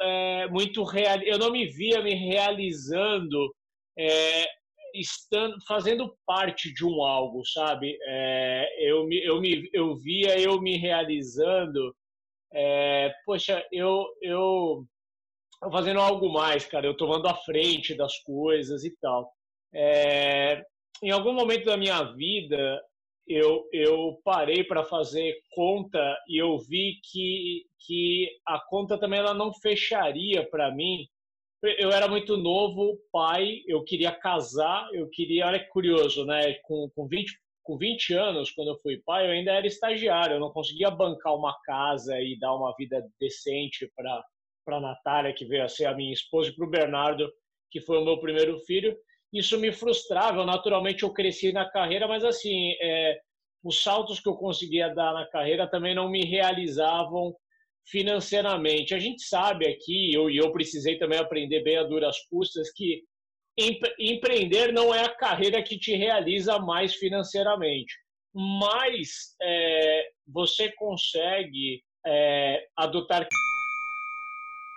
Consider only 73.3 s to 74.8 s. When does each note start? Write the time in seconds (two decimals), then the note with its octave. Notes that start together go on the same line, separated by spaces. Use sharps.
73.31 D#6 C#7 D7